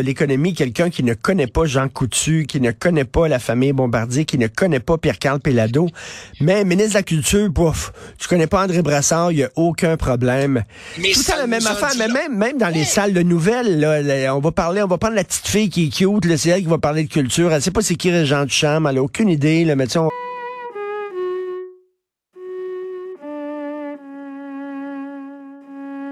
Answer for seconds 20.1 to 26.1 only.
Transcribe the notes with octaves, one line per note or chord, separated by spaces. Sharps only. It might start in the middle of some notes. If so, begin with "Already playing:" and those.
Already playing: B4
G#4
F#4
F#4
D4
C#4
C#4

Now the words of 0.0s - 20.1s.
l'économie quelqu'un qui ne connaît pas Jean Coutu, qui ne connaît pas la famille Bombardier, qui ne connaît pas Pierre-Carl Pellado, mais ministre de la Culture, pouf, tu connais pas André Brassard, il y a aucun problème. Mais Tout à la même affaire, mais même, même dans les salles de nouvelles, là, on va parler, on va prendre la petite fille qui est cute, c'est elle qui va parler de culture, elle sait pas c'est qui Régent Duchamp, elle a aucune idée, là, mais on